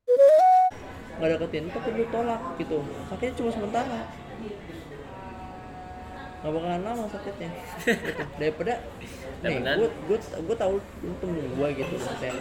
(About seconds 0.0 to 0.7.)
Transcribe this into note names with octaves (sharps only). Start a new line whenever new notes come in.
B4
C#5
D#5
F#5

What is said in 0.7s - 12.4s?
nggak deketin tapi lu tolak gitu. Sakitnya cuma sementara nggak bakalan lama sakitnya. Gitu. daripada nih gue gue gue tahu lu temen gue gitu maksudnya.